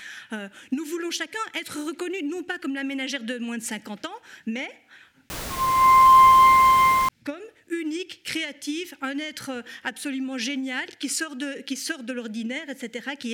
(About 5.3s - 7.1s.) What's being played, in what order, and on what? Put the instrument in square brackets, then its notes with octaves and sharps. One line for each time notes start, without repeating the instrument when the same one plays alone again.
[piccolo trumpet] C6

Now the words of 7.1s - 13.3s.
unique, créative, un être absolument génial qui sort de, qui sort de l'ordinaire, etc., qui